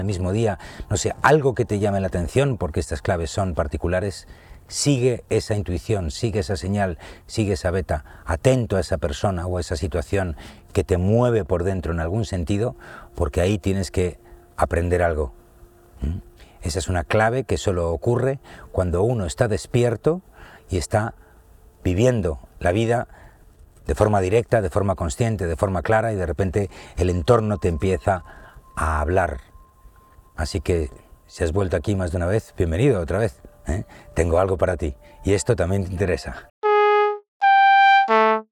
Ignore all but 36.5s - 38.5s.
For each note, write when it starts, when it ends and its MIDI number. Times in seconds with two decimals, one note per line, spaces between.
36.64 37.15 68
37.43 38.04 79
38.09 38.36 57